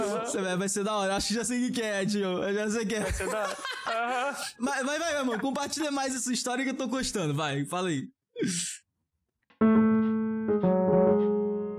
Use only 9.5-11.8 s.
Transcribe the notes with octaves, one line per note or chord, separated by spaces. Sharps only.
A3
A3
G#3
F#3
G#3
F#3
G#3